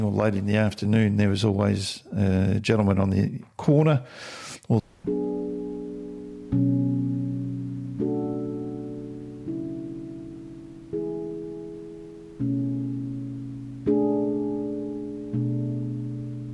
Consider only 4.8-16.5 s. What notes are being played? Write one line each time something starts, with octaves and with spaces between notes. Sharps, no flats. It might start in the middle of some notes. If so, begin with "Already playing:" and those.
F#3 B3 D4 G#4
B2 F#3 C#4
A3 D4 F#4 A4
C#3 F#3 C#4 E4
E3 A3 E4 G#4
B2 A3 C#4
A3 D4 G#4
B2 A3 D4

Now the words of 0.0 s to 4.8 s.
or late in the afternoon, there was always a gentleman on the corner or